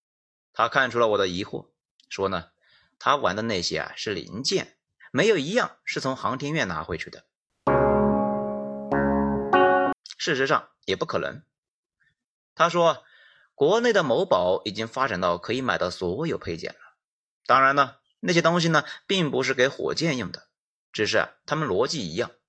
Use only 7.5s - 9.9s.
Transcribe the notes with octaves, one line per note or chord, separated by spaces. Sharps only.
C#2 B2 G#3 C#4
C#2 C#3
C#4 F#4